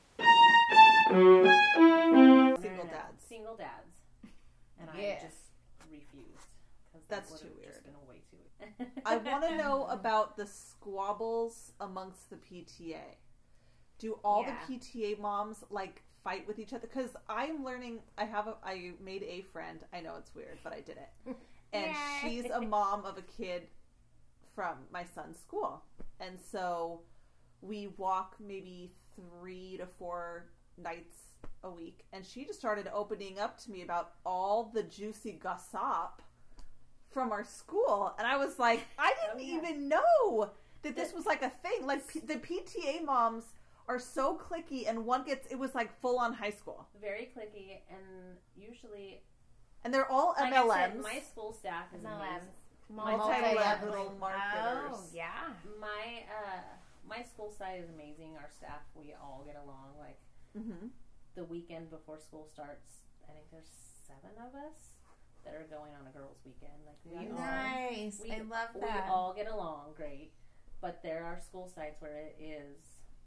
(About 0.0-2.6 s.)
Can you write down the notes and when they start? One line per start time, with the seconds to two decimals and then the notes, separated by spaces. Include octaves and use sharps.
0.23 A#5
0.72 A5
1.12 F#3
1.46 G#5
1.78 E4
2.14 C4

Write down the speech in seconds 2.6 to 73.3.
no, single no. dads? Single dads. and Yeah. I just refused because That's that too would have just weird. been way too. weird. I want to know about the squabbles amongst the PTA. Do all Yeah. the PTA moms like fight with each other? Because I'm learning. I have a. I made a friend. I know it's weird, but I did it. And she's a mom of a kid from my son's school, and so we walk maybe three to four nights a week. And she just started opening up to me about all the juicy gossip from our school, and I was like, I didn't Oh, yeah. even know that this was like a thing. Like P- the PTA moms are so cliquey, and one gets it was like full on high school, Very cliquey, and usually, and they're all like I said, MLMs, my school staff is MLMs. amazing. multi-level marketers. Oh, marketers. yeah. My uh, my school side is amazing. Our staff, we all get along. Like hmm the weekend before school starts, I think there's seven of us that are going on a girls' weekend. Like we all Nice. we, I love that. we all get along great, but there are school sites where it is